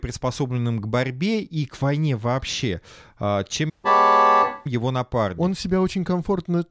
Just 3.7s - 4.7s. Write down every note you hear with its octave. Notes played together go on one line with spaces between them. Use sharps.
G#3 B3 G4 C#5 A5 B5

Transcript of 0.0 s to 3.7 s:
приспособленным к борьбе и к войне вообще, а, чем